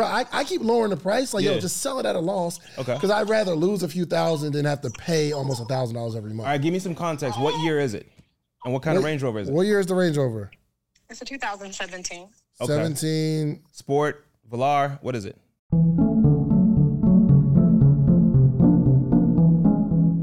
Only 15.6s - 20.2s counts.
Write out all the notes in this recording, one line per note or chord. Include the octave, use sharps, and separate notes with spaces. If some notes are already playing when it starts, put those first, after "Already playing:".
E3
A3 C#4
D3
F#3 A3
D3
F#3 A3
C#3
F3 A3
C#3
F3 A3
C3
F3 A#3 D4
C3
F3 A#3 D4
E3
G#3 C#4
E3